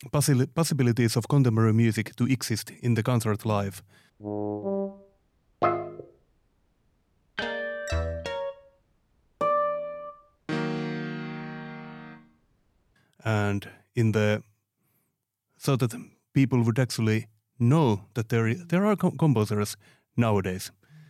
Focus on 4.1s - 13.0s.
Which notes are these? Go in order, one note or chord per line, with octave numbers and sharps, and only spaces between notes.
G#2
G3
G#1 F4 D#5 E5
G#3 A#3 D5 G6
E2 E5 A#6
A#4 C#5
D5
D#3 F#3 A#3